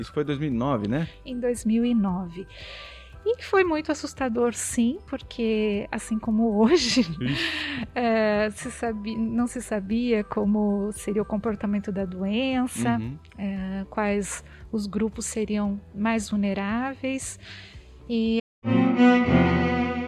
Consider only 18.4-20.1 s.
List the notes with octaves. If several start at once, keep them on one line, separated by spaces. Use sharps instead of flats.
A#2 F#3 C4
B3
E2 C3 F3 B3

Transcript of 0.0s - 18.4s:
Isso foi em 2009, né? Em 2009. E foi muito assustador, sim, porque assim como hoje, é, se sabia, não se sabia como seria o comportamento da doença, uhum. é, quais os grupos seriam mais vulneráveis, e